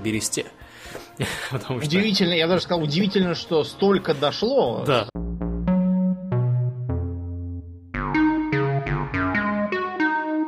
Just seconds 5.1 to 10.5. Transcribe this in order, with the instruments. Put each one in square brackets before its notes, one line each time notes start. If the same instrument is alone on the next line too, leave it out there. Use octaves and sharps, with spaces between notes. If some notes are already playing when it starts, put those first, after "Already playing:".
[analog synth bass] A#1
A#1
F#3
B2
F2
[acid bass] G1
D#4
C#3
G1
F#2
G#3
F#4
D#4